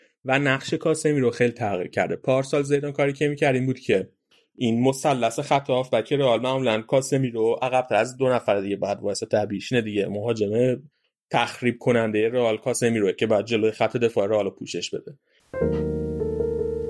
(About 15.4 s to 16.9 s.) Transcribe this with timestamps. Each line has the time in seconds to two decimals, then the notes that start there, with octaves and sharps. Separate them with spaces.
15.54 C5
15.60 D#2 D#3 F#3 A3 A#4
16.20 A4
16.40 A#4
16.59 A4